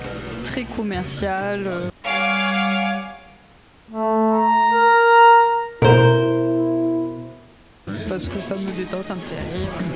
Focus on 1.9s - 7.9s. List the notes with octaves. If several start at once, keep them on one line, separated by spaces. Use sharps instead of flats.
G3 C#5 F5 F#5 G#5 D6
A3
A#5
A#4
B2 E4 A#4 C5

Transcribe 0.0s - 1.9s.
très commerciale,